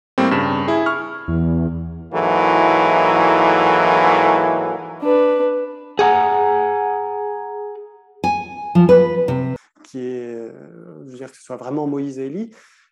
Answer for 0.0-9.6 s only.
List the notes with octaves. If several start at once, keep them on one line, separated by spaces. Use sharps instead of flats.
A2 G3 A#3 C4
G2 C#3 E7
E4 G#4
C#6 F6
E2
G#2 E3 F#3 A#3 E4 A4
D4 B4
G#4 F#5 G#5 A#5
G#5
F3
B4
C3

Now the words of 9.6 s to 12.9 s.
qui est euh, je veux dire, que ce soit vraiment Moïse et Élie.